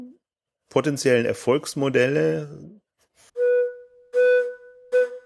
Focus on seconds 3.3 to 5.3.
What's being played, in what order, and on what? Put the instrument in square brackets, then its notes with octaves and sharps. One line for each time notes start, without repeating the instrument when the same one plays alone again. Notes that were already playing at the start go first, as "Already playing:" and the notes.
[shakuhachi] B4
B4
B4